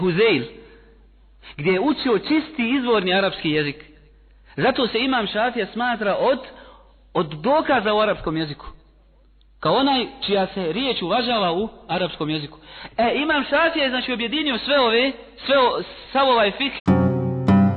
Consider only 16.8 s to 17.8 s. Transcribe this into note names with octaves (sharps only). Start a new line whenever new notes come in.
F#2 C3 F#3 C4
G2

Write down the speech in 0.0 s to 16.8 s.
Huzeil, gdje je učio čisti izvorni arapski jezik. Zato se imam Šafija smatra od, od dokaza u arapskom jeziku. Kao onaj čija se riječ uvažava u arapskom jeziku. E, imam Šafija je znači objedinio sve ove, sve o, sav ovaj fikh